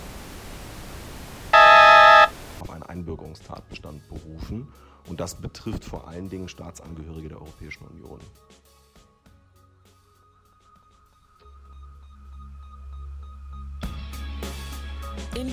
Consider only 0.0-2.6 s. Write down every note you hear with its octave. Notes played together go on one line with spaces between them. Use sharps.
D#5 E5 G#5 A5